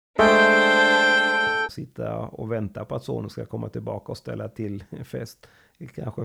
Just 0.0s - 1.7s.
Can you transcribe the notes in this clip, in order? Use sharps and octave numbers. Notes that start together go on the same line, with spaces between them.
G#3 A3 D4 A4 C5 G5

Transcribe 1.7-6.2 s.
sitta och vänta på att sonen ska komma tillbaka och ställa till fest. Kanske